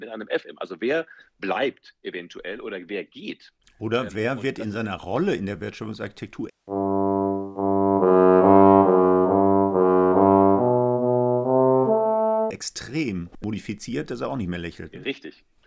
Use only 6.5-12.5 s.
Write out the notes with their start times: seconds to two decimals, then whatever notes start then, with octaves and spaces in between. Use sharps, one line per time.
6.70 G2
7.56 G2
8.00 F#2
8.42 G2
8.84 F#2
9.27 G2
9.72 F#2
10.14 G2
10.57 B2
11.00 B2
11.43 C3
11.87 A3